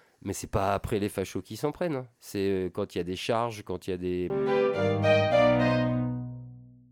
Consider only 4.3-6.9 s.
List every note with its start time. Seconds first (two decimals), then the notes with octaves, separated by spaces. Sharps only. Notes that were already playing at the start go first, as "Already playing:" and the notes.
Already playing: D2 C3 G3
4.46 G4 B4
4.74 G#1 G2 D#3 D5 F5
5.03 D#5 G5
5.31 B1 B2 B3 D#4 D5 F5
5.60 C5 D#5